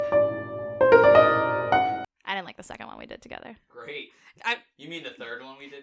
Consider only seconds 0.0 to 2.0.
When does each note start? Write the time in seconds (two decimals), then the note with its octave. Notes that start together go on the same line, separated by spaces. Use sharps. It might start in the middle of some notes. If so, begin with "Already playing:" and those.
Already playing: D5
0.12 D5
0.81 C5
0.92 A#4
1.04 D5
1.15 D#5
1.72 F#5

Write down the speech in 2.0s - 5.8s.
I didn't like the second one we did together. Great. I You mean the third one we did?